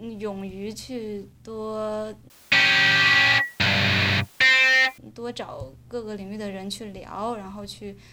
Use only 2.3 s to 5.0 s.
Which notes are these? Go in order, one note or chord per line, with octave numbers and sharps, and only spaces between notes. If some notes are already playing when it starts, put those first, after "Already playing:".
C#4 G4
B1 G2
C4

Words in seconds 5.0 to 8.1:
多找各个领域的人去聊，然后去